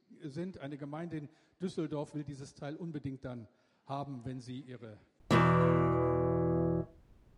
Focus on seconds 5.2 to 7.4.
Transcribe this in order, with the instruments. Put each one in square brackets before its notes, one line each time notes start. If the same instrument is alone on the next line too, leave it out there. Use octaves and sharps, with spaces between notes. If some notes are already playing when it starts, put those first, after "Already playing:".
[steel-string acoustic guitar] E2 B2 E3